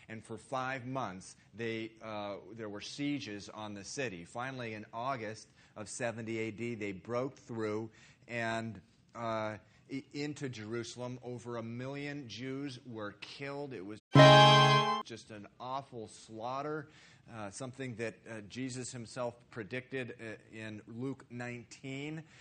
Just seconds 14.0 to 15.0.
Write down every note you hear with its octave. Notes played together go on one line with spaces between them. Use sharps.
C#3 A3 E4 G#4 D#5 G5 C6